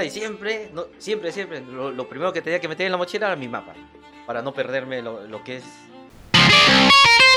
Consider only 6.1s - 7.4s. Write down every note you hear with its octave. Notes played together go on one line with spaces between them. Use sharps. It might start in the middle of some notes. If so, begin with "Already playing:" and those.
C#2 F3
G#4 D5
C2
C#5
A#4
C5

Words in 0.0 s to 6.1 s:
y siempre, no, siempre, siempre, lo, lo primero que tenía que meter en la mochila era mi mapa. Para no perderme lo, lo que es...